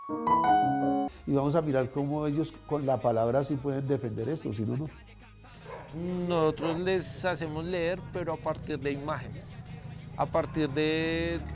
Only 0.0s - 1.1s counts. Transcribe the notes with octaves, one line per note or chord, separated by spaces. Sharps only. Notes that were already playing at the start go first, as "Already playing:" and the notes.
Already playing: C#6
A#3 D#4
E3 B5
G#3 D#4 F#5
C#3
G#3 C#4